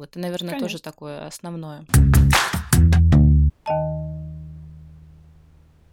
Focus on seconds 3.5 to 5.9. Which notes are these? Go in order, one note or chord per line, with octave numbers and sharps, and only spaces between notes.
D#2 D#3 D#5 A5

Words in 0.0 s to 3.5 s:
Это, наверное, Конечно. тоже такое основное.